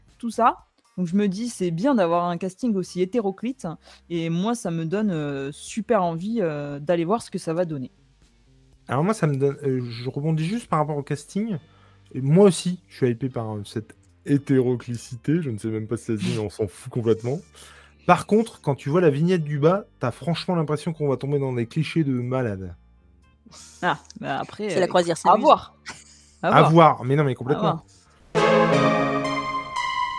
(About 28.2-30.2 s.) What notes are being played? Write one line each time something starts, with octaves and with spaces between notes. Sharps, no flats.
E3 A3 G#4 C5 C#5
C#3 D#5 D6
C6
B5 C6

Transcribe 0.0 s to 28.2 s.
tout ça. Donc je me dis, c'est bien d'avoir un casting aussi hétéroclite. Et moi, ça me donne super envie d'aller voir ce que ça va donner. Alors moi, ça me donne. euh, je rebondis juste par rapport au casting. Et moi aussi, je suis hypé par euh, cette hétéroclicité. Je ne sais même pas si ça se dit, mais on s'en fout complètement. Par contre, quand tu vois la vignette du bas, t'as franchement l'impression qu'on va tomber dans des clichés de malade. Ah, bah après. C'est la euh, croisière À s'amuse. voir. À À voir. mais non, mais À complètement.